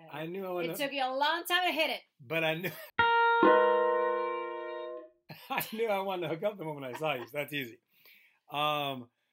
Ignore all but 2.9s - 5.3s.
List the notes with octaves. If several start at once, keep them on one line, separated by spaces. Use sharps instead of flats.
A#4
F4 B4 D#5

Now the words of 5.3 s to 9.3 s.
I knew I wanted to hook up the moment I saw you. So that's easy. Um,